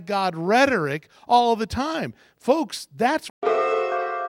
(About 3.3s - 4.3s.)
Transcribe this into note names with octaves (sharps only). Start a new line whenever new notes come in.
F#4 G#4 A4 C5 E5 F5
F5 D6 G6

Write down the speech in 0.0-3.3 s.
God rhetoric all the time. Folks, that's